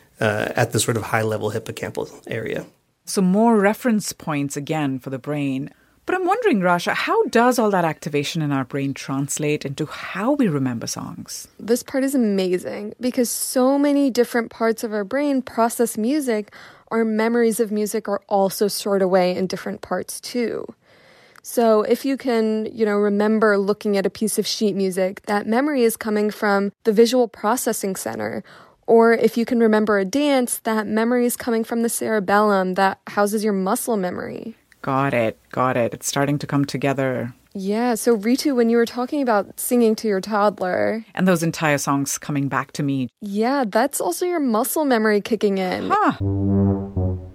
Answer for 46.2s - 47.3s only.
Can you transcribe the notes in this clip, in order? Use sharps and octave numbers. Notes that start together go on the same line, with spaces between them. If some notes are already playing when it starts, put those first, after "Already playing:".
Already playing: G2
F#2